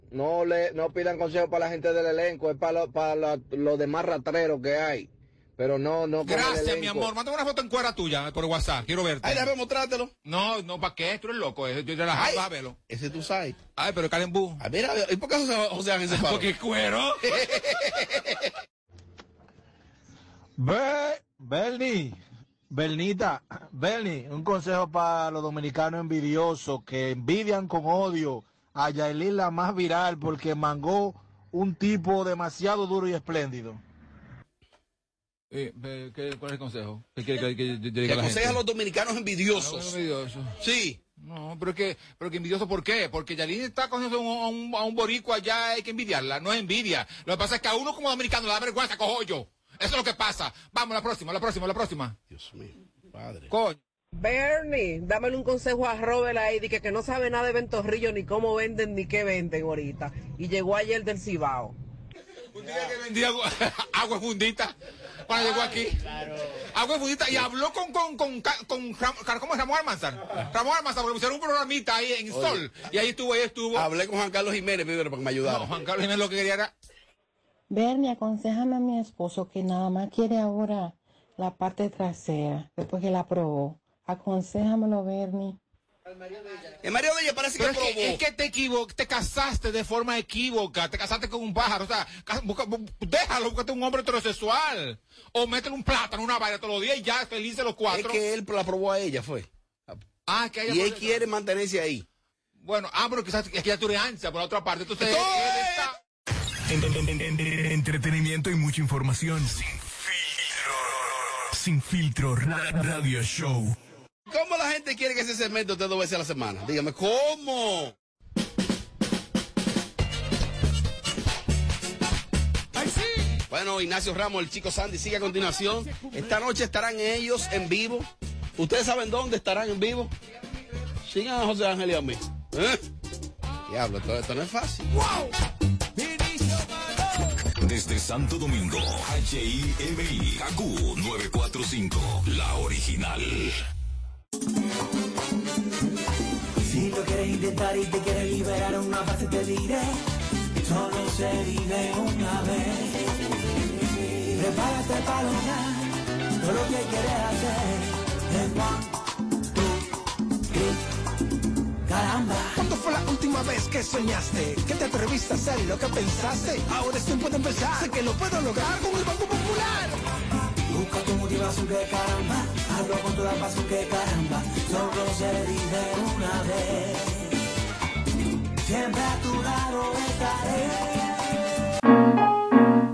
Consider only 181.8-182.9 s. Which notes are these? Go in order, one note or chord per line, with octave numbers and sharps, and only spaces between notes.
B2 A#3 C#4
G#4 G#5
B2 A#3 C#4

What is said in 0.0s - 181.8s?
No le, no pidan consejo para la gente del elenco, es para lo- para la- los demás ratreros que hay. Pero no, no Gracias, mi amor. Mándame una foto en cuera tuya por WhatsApp. Quiero verte. Ay, déjame mostrártelo. No, no, ¿para qué? Tú eres loco. eh. Yo te la Ay. vas a verlo. Ese tú sabes. Ay, pero Calembú. A ver, a ver, ¿y por qué José, Ángel se paró? Porque cuero. Be Bernie, Bernita, Bernie, un consejo para los dominicanos envidiosos que envidian con odio a Yailin la más viral porque mangó un tipo demasiado duro y espléndido. Eh, ¿qué- ¿Cuál es el consejo? ¿Qué quiere que, que Que aconseja a los dominicanos envidiosos. Envidioso. Sí. No, pero que, pero que envidioso, ¿por qué? Porque Yalini está con a un, a un boricua allá, hay que envidiarla, no es envidia. Lo que pasa es que a uno como dominicano le da vergüenza, cojo yo. Eso es lo que pasa. Vamos, la próxima, la próxima, la próxima. Dios mío, padre. Coño. Bernie, dámele un consejo a Robert ahí, de que, que no sabe nada de ventorrillo, ni cómo venden, ni qué venden ahorita. Y llegó ayer del Cibao. Un día que vendía agua, agua fundita cuando llegó aquí. Agua fundita y habló con, con, con, con, Ram- ¿cómo es Ramón Almanzar? Ramón Almanzar, porque pusieron un programita ahí en Oye. Sol. Y ahí estuvo, ahí estuvo. Hablé con Juan Carlos Jiménez primero para que me ayudara. No, Juan Carlos Jiménez lo que quería era Bernie, aconsejame a mi esposo que nada más quiere ahora la parte trasera, después que la probó. Aconséjamelo, Bernie. El marido de ella parece que es probó. que, es que te equivo- te casaste de forma equívoca, te casaste con un pájaro, o sea, ca- busca- bu- déjalo, búscate un hombre heterosexual, o métele un plátano, una vaina todos los días y ya felices los Es cuatro. que él la probó a ella, fue. Ah, que ella Y él quiere mantenerse ahí. Bueno, ah, pero quizás es que ya tú eres ansia por la otra parte, entonces él está... En- en- en- en- entretenimiento y mucha información. Sin filtro. Sin filtro. Ra- Radio Show. ¿Cómo la gente quiere que ese segmento esté dos veces a la semana? Dígame, ¿cómo? Bueno, Ignacio Ramos, el chico Sandy sigue a continuación. Esta noche estarán ellos en vivo. ¿Ustedes saben dónde estarán en vivo? Sigan a José Ángel y a mí. ¿Eh? Diablo, todo esto no es fácil. Desde Santo Domingo, HIMI, KQ 945, la original. Si lo quieres intentar y te quieres liberar una parte te diré, solo se vive una vez. Prepárate para lograr todo lo que quieres hacer. En one, two, three, caramba. ¿Cuándo fue la última vez que soñaste? Que te atreviste a hacer lo que pensaste. Ahora es tiempo de empezar. Sé que lo puedo lograr con el Banco Popular. Busca tu motivación que caramba, hazlo con toda pasión que caramba, solo se vive una vez. Siempre a tu lado estaré.